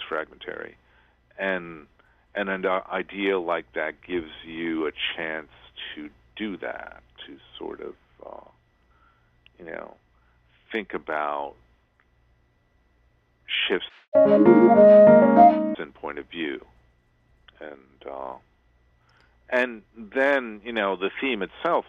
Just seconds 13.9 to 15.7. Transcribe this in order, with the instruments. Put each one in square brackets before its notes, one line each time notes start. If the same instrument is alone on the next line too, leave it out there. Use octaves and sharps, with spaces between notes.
[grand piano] C#4 [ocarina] D#5
[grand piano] G#3 [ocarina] D#5
[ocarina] D#4
[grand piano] A#3 [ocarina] F4
[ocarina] D#4
F4
F5
[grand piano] G#3 [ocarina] D#5
[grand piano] A#3
C#4
[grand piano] D#4 [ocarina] F5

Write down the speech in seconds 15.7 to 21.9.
in point of view and uh, and then you know the theme itself,